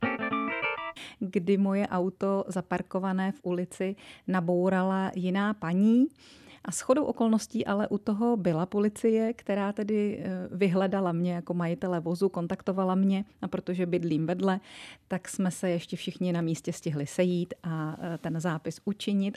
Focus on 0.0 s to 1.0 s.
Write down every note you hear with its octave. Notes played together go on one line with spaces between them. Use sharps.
A#3 C4 C#4 G4 A4
A3 C4 D5
A3 C#4 D6
E4 A#4 C5
A4 A#4 C5 D5
E4 E5 A#5 B5 D6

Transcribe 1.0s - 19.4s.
kdy moje auto zaparkované v ulici nabourala jiná paní, a shodou okolností ale u toho byla policie, která tedy eh, vyhledala mě jako majitele vozu, kontaktovala mě a protože bydlím vedle, tak jsme se ještě všichni na místě stihli sejít a eh, ten zápis učinit.